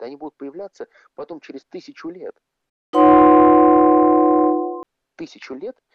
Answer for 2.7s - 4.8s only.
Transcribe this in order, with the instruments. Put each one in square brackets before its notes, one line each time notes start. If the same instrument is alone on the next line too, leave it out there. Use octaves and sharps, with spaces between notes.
[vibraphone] D#4 F4 B4 C#5 F#5 C6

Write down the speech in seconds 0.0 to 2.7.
Они будут появляться потом через тысячу лет–